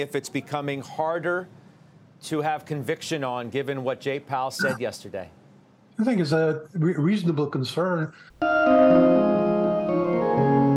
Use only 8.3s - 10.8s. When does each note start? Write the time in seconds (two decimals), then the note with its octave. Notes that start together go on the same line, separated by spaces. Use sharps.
8.42 D#4 F5
8.66 C4 D#5
8.90 F3 D#5
9.15 G#3
9.39 F3
9.64 D#4
9.89 F3 C#5
10.04 C5
10.13 A#3
10.22 G#4
10.37 C#3 G#4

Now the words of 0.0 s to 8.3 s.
yeah. if it's becoming harder to have conviction on given what Jay Powell said yesterday. I think it's a re- reasonable concern